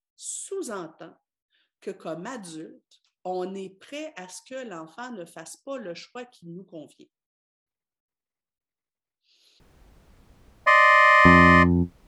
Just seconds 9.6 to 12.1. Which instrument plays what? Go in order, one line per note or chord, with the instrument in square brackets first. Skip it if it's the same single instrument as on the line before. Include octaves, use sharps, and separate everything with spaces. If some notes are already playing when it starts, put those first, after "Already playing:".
[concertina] D5 D#5 C6
[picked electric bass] F2